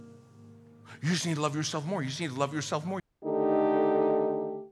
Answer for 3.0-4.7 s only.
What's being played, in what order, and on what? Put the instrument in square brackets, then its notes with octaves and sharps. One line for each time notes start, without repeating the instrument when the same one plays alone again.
[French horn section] D3 D#3 A3 D#4 G4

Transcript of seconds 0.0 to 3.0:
You just need to love yourself more. You just need to love yourself more.